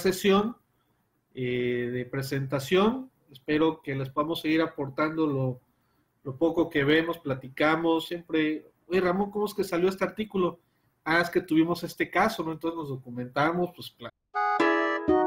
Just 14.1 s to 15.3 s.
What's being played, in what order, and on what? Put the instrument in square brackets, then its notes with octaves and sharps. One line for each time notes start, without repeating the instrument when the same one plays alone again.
[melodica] G#4 F#5
[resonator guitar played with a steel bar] E4 G#4 A#4 [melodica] D5 E5
[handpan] D#4 F#4 [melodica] D#5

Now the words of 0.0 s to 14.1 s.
sesión eh, de presentación. Espero que les podamos seguir aportando lo, poco que vemos, platicamos. Siempre, oye Ramón, ¿cómo es que salió este artículo? Ah, es que tuvimos este caso, ¿no? Entonces nos documentamos, pues